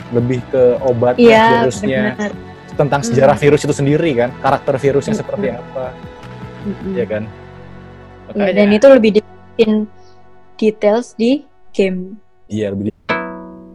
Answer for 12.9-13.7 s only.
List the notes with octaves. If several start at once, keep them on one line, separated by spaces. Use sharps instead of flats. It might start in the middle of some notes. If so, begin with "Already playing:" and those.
F#3 B3 E4